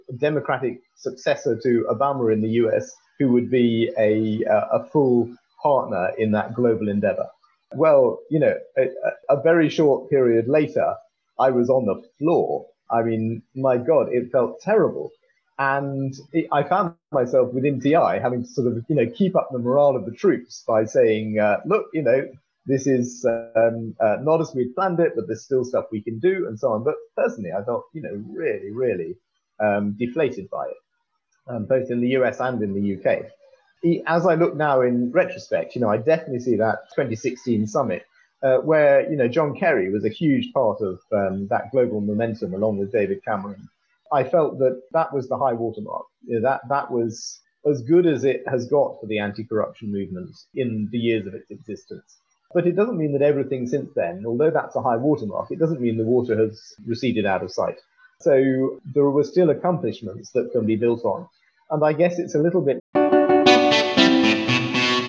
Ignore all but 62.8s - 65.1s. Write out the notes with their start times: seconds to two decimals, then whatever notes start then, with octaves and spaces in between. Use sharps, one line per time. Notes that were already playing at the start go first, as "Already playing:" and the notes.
62.95 D4 F#4
63.12 D4 F#4
63.29 D4 F#4
63.46 B3 D4 F#4
63.72 A3
63.97 G3 C4 E4
64.23 A2
64.48 B2
64.74 B2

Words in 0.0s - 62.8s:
democratic successor to Obama in the US who would be a, a full partner in that global endeavor. Well, you know, a, a very short period later, I was on the floor. I mean, my God, it felt terrible. And it, I found myself within TI having to sort of, you know, keep up the morale of the troops by saying, uh, look, you know, this is um, uh, not as we'd planned it, but there's still stuff we can do and so on. But personally, I felt, you know, really, really um, deflated by it, um, both in the US and in the UK as I look now in retrospect, you know, I definitely see that 2016 summit uh, where, you know, John Kerry was a huge part of um, that global momentum along with David Cameron. I felt that that was the high watermark. You know, that, that was as good as it has got for the anti-corruption movement in the years of its existence. But it doesn't mean that everything since then, although that's a high watermark, it doesn't mean the water has receded out of sight. So there were still accomplishments that can be built on. And I guess it's a little bit